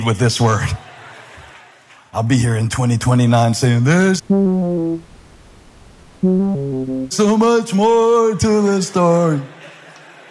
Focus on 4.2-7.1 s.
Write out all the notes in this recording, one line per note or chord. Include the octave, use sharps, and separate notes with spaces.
G3
F#3
F3
E3
F#3
G3
C#3
C3
C3